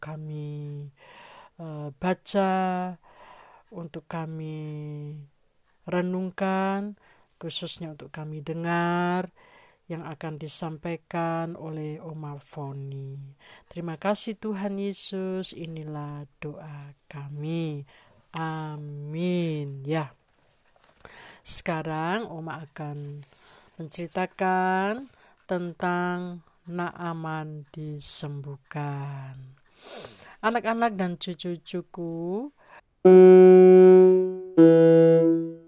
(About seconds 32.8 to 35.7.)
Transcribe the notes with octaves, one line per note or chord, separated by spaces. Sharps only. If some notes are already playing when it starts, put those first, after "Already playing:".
F#3
E3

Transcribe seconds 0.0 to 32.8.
kami uh, baca, untuk kami renungkan, khususnya untuk kami dengar yang akan disampaikan oleh Oma Foni. Terima kasih Tuhan Yesus, inilah doa kami. Amin. Ya. Sekarang Oma akan menceritakan tentang Naaman disembuhkan. Anak-anak dan cucu-cucuku